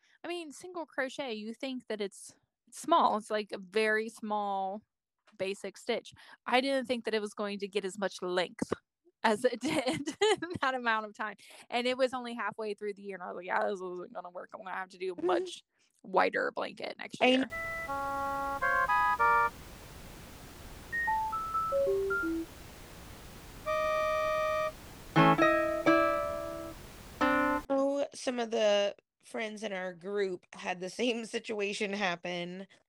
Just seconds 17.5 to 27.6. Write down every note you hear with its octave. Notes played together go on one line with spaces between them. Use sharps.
E5
C#4
C5 C#5 F5 C6
G#5 B5 D#6
A#4 D5
A#6
A5
E6
E6
C#5
G4
F6
E4
D#5 D6
E3 A3 C#4
E4 D#5
E4 D5
C4 D4